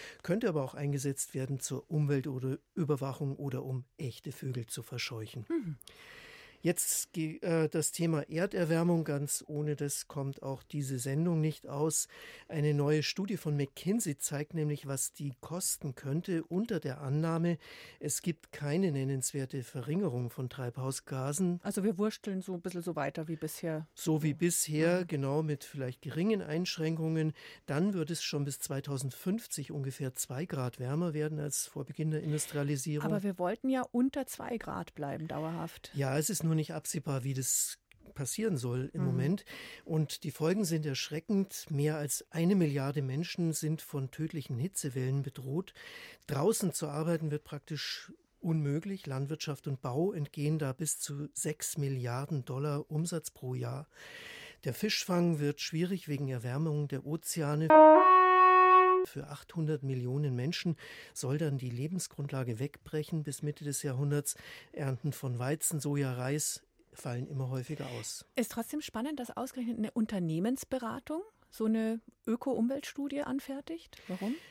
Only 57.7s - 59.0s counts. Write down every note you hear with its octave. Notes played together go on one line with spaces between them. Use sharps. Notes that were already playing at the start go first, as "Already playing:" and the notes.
Already playing: D#4
F#4